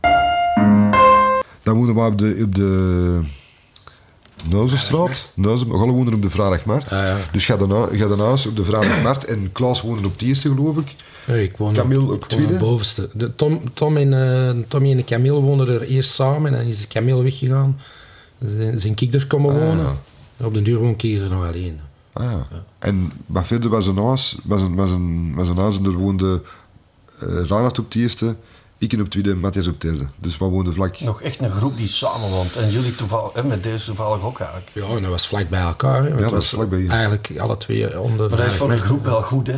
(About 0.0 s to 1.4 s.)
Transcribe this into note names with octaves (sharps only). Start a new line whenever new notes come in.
F5
G#2
C5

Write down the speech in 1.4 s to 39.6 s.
Dan woonden we op de, op de Neuzenstraat. Neuzen, we gaan woonden op de Vrijdagmarkt. Ah, ja. Dus ga daarna, ga daarnaast op de Vrijdagmarkt en Klaas woonde op het eerste, geloof ik. Ja, ik woon Camille op, op tweede? het bovenste. De Tom, Tom en, uh, Tommy en de Camille woonden er eerst samen en dan is de Camille weggegaan. Dan zijn ik er komen wonen. ja. En op de duur woon ik hier nog alleen. Ah, ja. En maar verder was een huis, was een, was een, was een huis en er woonde uh, Reinhard op het eerste, ik en op tweede, Matthias op derde. Dus we woonden vlak. Nog echt een groep die samen woont. En jullie toevallig, hè, met deze toevallig ook eigenlijk. Ja, en dat was vlak bij elkaar. Hè, want dat was vlak bij je. Eigenlijk alle twee onder Maar dat is voor een groep wel goed, hè?